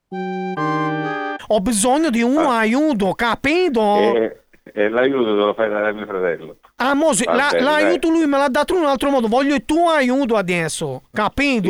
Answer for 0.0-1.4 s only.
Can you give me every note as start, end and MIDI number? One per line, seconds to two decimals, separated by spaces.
0.12 0.54 54
0.12 0.54 79
0.57 1.09 51
0.57 1.36 62
0.57 1.36 67
0.57 1.36 79
0.57 0.87 84
1.02 1.31 68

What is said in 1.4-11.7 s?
Ho bisogno di un aiuto, capito? E, e l'aiuto te lo fai dare a mio fratello. Amose, Va la- bene, l'aiuto lui me l'ha dato in un altro modo, voglio il tuo aiuto adesso, capito?